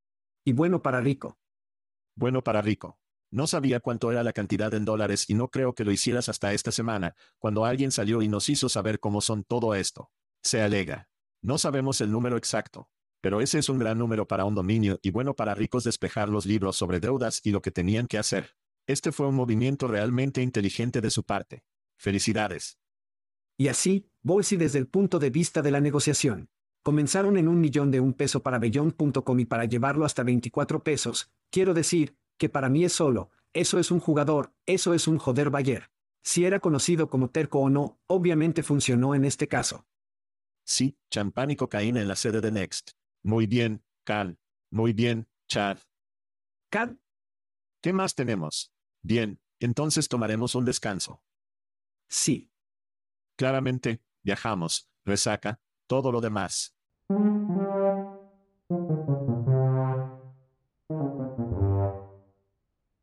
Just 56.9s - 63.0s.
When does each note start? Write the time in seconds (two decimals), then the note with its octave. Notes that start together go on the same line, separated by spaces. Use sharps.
57.10 G3
57.16 G#3
57.49 F3
57.55 G3
58.70 F3
58.89 D#3
59.08 C#3
59.28 A#2
59.47 C3
60.90 D#3
61.00 C#3
61.19 C3
61.38 A#2
61.51 F2
61.57 G2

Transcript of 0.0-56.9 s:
Y bueno para Rico. Bueno para Rico. No sabía cuánto era la cantidad en dólares y no creo que lo hicieras hasta esta semana, cuando alguien salió y nos hizo saber cómo son todo esto. Se alega. No sabemos el número exacto. Pero ese es un gran número para un dominio y bueno para ricos despejar los libros sobre deudas y lo que tenían que hacer. Este fue un movimiento realmente inteligente de su parte. Felicidades. Y así, Bolsi desde el punto de vista de la negociación. Comenzaron en un millón de un peso para Beyond.com y para llevarlo hasta 24 pesos, quiero decir, que para mí es solo, eso es un jugador, eso es un joder Bayer. Si era conocido como terco o no, obviamente funcionó en este caso. Sí, champán y cocaína en la sede de Next. Muy bien, Cal. Muy bien, Chad. Cal. ¿Qué más tenemos? Bien, entonces tomaremos un descanso. Sí. Claramente, viajamos, resaca, todo lo demás.